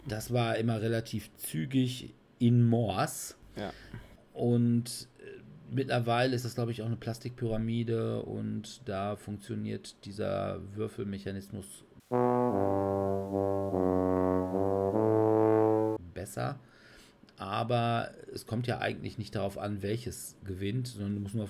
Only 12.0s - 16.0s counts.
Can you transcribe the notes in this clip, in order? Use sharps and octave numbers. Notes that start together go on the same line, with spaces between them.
B2
G2
G2
F#2
G2
A2